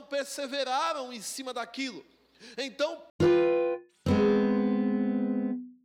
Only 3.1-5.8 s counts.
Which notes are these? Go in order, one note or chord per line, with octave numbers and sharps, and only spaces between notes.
F4 B4 G5
G#3 B3 C4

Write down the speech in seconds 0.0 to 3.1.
perseveraram em cima daquilo. Então,